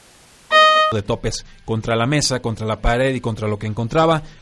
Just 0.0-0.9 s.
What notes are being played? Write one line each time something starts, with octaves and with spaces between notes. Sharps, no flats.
D#5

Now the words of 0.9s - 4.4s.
de topes contra la mesa, contra la pared y contra lo que encontraba.